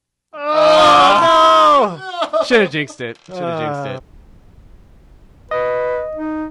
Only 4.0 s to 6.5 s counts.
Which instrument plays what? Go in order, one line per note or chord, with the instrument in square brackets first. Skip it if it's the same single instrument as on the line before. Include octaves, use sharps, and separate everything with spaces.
[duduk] B4 [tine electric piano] D#5
[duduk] D#4